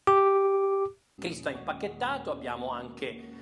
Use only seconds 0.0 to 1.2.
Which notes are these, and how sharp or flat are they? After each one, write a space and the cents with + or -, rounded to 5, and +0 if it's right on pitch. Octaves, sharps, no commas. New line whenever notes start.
G4 +0 D6 +0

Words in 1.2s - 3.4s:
Cristo ha impacchettato abbiamo anche